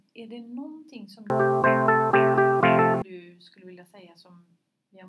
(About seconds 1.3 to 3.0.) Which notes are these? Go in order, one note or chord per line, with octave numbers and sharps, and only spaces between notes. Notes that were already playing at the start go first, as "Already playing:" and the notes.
Already playing: C3 A3 C4
G4
C3 A3 C4 C5
A4
C3 A3 C4 G4
G4
C3 F3 A3 C4 F4
A4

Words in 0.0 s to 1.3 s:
är det någonting som